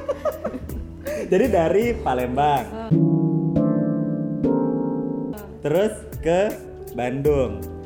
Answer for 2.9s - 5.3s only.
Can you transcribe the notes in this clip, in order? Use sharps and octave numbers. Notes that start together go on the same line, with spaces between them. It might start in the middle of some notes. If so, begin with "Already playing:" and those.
D#3 E3 F#3 C#4 E4 F4
A3 D4 B4 C5 D5 E5
B3 C#4 G4 A4 A#4 C5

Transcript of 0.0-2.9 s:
Jadi dari Palembang,